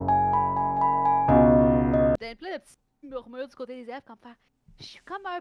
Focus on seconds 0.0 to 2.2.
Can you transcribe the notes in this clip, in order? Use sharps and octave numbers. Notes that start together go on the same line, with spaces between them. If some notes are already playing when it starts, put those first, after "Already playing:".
Already playing: F#1 F#2 C#3
G#5
B5
G#5
G#5
B5
G#5
C#2 B2 B3 D#4 F#4 D#5
D#5